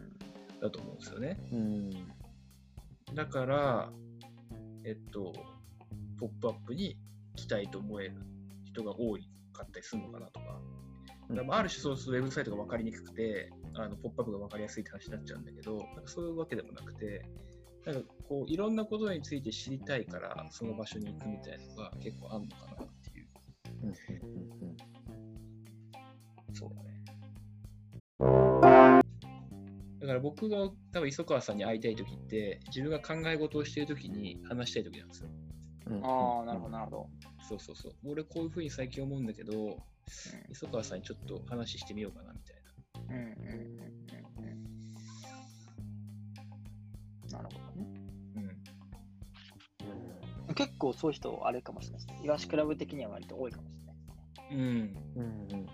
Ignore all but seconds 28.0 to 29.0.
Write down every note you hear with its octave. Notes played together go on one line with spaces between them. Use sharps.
C2
C3 F4